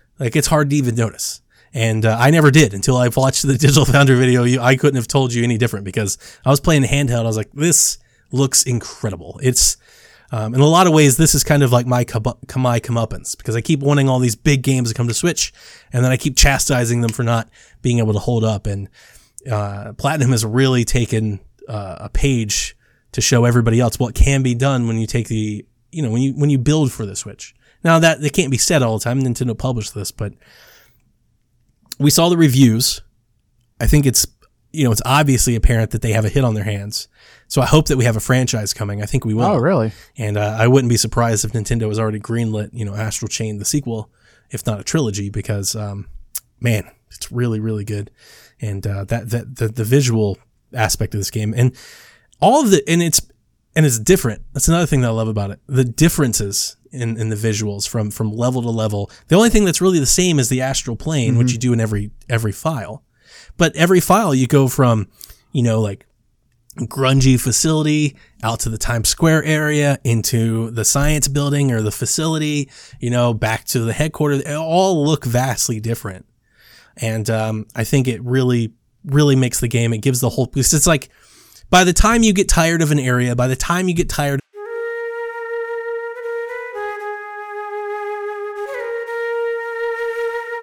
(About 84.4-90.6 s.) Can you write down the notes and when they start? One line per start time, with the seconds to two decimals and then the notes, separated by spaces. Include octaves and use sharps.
84.54 G#4
84.66 A#4
86.15 B4
86.22 A#4
86.48 B4
86.74 G#4
87.00 G#4
88.56 G#4
88.67 C#5
88.74 B4
88.80 A#4
89.07 A#4